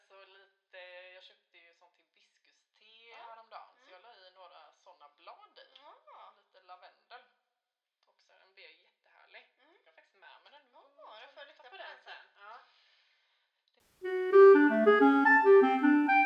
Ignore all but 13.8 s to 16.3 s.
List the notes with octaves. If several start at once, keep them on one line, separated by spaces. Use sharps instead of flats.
F#4
G4
D4
A3
G#4
C#4
A5
G4
C4
D4
G5